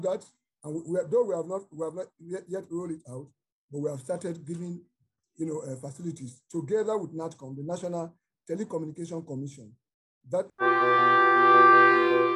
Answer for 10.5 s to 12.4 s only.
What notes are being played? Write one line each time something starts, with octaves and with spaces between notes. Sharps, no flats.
B2 F4 G4
B2
B2
B2
B2
B2
B2
B2
B2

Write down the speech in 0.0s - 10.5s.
that, and we, though we have not we have not yet, yet rolled it out, but we have started giving you know, uh, facilities together with NATCOM, the National Telecommunication Commission. That